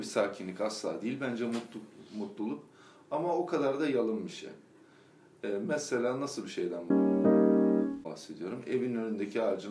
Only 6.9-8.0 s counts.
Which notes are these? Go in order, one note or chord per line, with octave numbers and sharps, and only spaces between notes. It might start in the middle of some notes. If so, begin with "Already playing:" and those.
Already playing: G3 A#3 C#4 D#4
G3 A#3 D#4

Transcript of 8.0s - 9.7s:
bahsediyorum? Evin önündeki ağacın